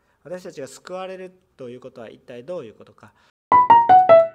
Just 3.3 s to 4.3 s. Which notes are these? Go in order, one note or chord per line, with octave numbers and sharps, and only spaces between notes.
B5
A#5
F#5
E5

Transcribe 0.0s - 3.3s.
私たちが救われるということは一体どういうことか。